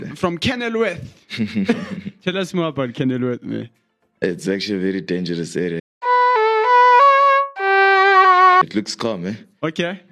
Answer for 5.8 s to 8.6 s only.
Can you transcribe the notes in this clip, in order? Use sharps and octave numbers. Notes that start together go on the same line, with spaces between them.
B4
A4
B4
C#5
G4
F#4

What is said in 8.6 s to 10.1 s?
It looks calm, eh? Okay.